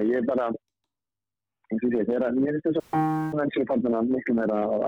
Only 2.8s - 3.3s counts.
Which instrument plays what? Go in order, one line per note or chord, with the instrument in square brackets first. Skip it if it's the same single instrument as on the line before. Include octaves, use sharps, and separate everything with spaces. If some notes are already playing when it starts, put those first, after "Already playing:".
[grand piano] D#3 [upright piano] G5